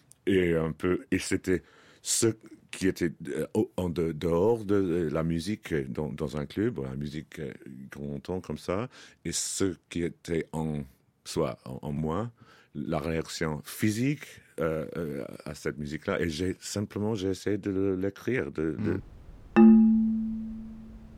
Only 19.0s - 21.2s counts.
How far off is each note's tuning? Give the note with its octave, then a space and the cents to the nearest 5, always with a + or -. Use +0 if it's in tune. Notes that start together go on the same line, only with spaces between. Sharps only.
A3 +10 F4 -20